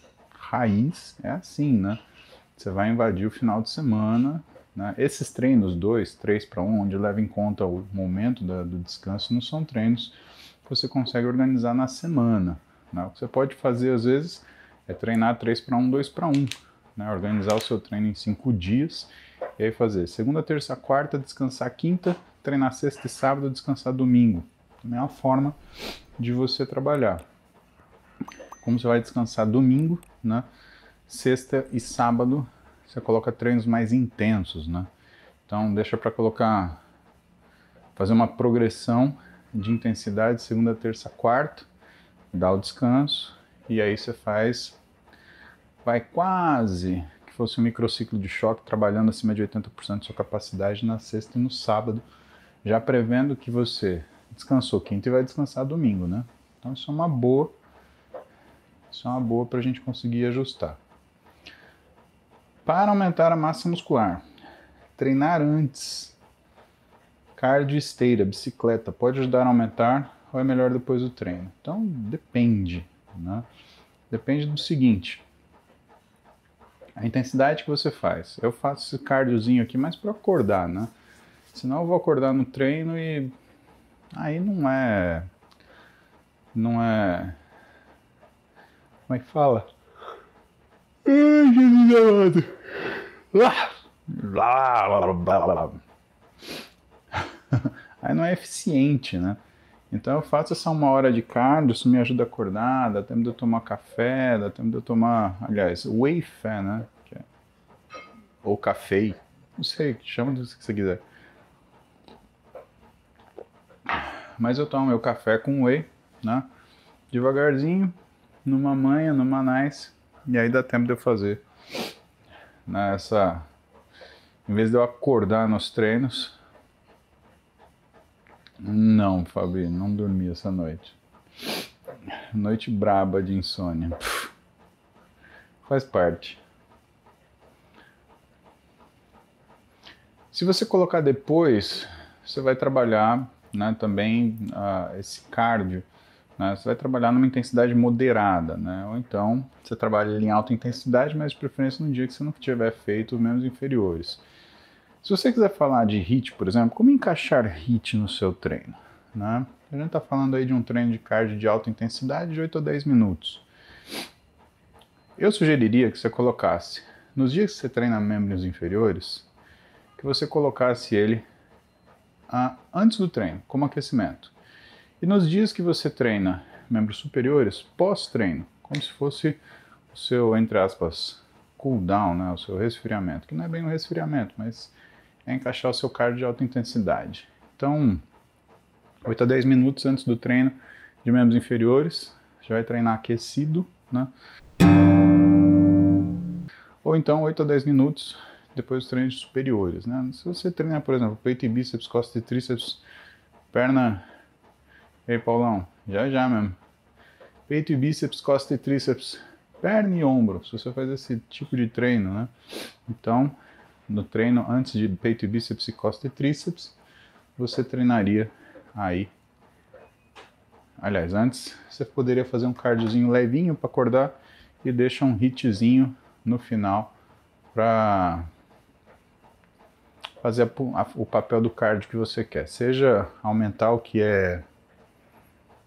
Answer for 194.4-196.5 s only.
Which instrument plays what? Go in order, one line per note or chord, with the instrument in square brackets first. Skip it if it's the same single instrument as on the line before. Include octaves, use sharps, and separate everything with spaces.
[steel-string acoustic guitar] E2 G2 G3 [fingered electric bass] C#3 F3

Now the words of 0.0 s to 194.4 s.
raiz, é assim, né? Você vai invadir o final de semana. Né? Esses treinos 2, 3 para 1, onde leva em conta o momento da, do descanso, não são treinos que você consegue organizar na semana. Né? O que você pode fazer às vezes é treinar 3 para 1, 2 para 1. Né? Organizar o seu treino em 5 dias e aí fazer segunda, terça, quarta, descansar quinta, treinar sexta e sábado, descansar domingo. Também é uma forma de você trabalhar. Como você vai descansar domingo, né? Sexta e sábado você coloca treinos mais intensos, né? Então deixa para colocar, fazer uma progressão de intensidade segunda, terça, quarta, dá o descanso e aí você faz, vai quase que fosse um microciclo de choque trabalhando acima de 80% da sua capacidade na sexta e no sábado, já prevendo que você descansou quinta e vai descansar domingo, né? Então isso é uma boa, isso é uma boa para a gente conseguir ajustar. Para aumentar a massa muscular, treinar antes, cardio esteira, bicicleta, pode ajudar a aumentar ou é melhor depois do treino? Então depende, né? Depende do seguinte, a intensidade que você faz. Eu faço esse cardiozinho aqui mais para acordar, né? Senão eu vou acordar no treino e Aí não é. Não é. Como é que fala? Ai, Jesus amado. Aí não é eficiente, né? Então eu faço essa uma hora de cardio, isso me ajuda a acordar, dá tempo de eu tomar café, dá tempo de eu tomar, aliás, whey fé, né? É, ou café, não sei, chama do que você quiser. mas eu tomo meu café com whey, né? Devagarzinho, numa manhã, numa nice, e aí dá tempo de eu fazer nessa. Em vez de eu acordar nos treinos. Não, Fabi, não dormi essa noite. Noite braba de insônia. Faz parte. Se você colocar depois, você vai trabalhar né, também uh, esse cardio, né, você vai trabalhar numa intensidade moderada, né, ou então você trabalha em alta intensidade, mas de preferência no dia que você não tiver feito menos inferiores. Se você quiser falar de HIIT, por exemplo, como encaixar HIIT no seu treino? Né? A gente está falando aí de um treino de cardio de alta intensidade de 8 a 10 minutos. Eu sugeriria que você colocasse nos dias que você treina membros inferiores, que você colocasse ele ah, antes do treino, como aquecimento. E nos dias que você treina membros superiores, pós-treino, como se fosse o seu, entre aspas, cool down, né, o seu resfriamento, que não é bem um resfriamento, mas é encaixar o seu cardio de alta intensidade. Então, 8 a 10 minutos antes do treino de membros inferiores, já vai treinar aquecido, né?